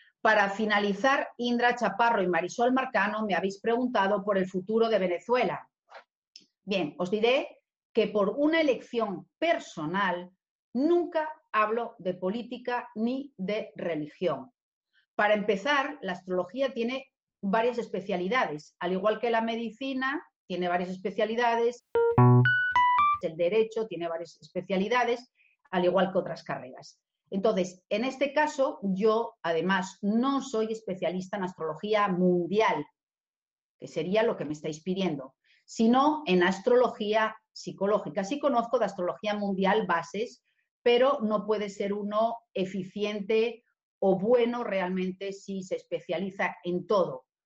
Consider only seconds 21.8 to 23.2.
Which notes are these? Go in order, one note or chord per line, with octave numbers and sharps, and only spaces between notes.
A#4
B2
F#6
B5
D6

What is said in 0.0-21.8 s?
Para finalizar, Indra Chaparro y Marisol Marcano me habéis preguntado por el futuro de Venezuela. Bien, os diré que por una elección personal Nunca hablo de política ni de religión. Para empezar, la astrología tiene varias especialidades, al igual que la medicina tiene varias especialidades,